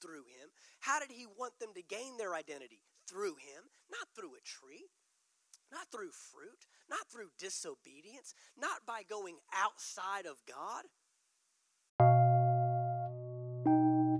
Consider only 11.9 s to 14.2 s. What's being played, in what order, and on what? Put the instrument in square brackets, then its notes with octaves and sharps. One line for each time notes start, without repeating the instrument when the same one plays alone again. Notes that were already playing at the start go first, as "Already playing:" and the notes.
[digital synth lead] B2 [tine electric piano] F5
[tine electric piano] D#4 G5